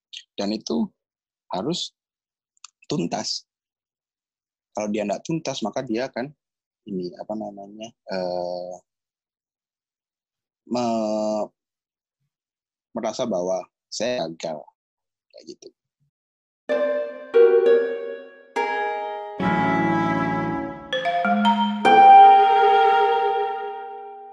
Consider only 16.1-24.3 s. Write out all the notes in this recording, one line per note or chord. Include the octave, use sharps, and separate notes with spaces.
C5 D5
F#4 G4 A#4 B4
C#5
G#4 A#4 D#5
A1 D2 F#3 C#4 E4
C5
F5
G#3
A#5
G#4 A#4 G5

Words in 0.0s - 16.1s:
dan itu harus tuntas kalau dia tidak tuntas maka dia akan ini apa namanya eh, me- merasa bahwa saya gagal kayak gitu